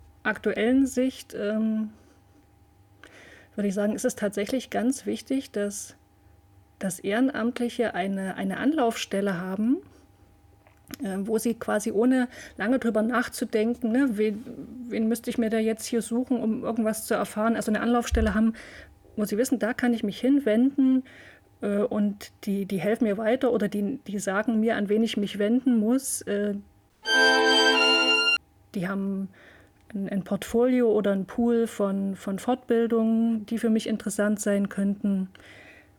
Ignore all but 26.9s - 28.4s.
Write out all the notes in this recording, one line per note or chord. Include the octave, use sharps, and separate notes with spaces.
C4 E4 A4 G6
G6
F6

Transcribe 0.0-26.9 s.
aktuellen Sicht, ähm, würde ich sagen, ist es tatsächlich ganz wichtig, dass, dass Ehrenamtliche eine, eine Anlaufstelle haben, äh, wo sie quasi ohne lange drüber nachzudenken, ne, wen, wen müsste ich mir da jetzt hier suchen, um irgendwas zu erfahren, also eine Anlaufstelle haben, wo sie wissen, da kann ich mich hinwenden äh, und die, die helfen mir weiter oder die, die sagen mir, an wen ich mich wenden muss. Äh,